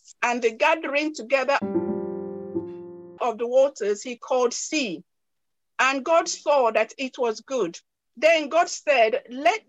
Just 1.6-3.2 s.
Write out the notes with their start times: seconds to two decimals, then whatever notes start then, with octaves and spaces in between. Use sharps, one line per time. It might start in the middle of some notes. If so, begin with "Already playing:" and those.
1.62 G3
1.74 F3
1.88 G3
2.55 F3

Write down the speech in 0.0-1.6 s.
and the gathering together